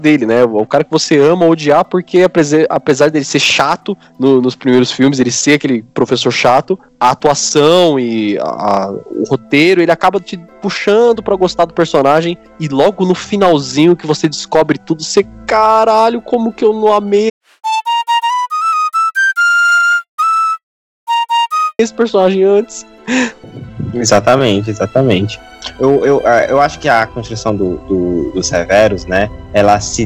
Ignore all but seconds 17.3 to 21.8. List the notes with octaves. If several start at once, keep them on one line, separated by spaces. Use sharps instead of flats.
A5
A#5
A#5
A#5
B5
D#6
E6
D#6
E6
G6
F6
D#6
E6
A#5
A#5
D#6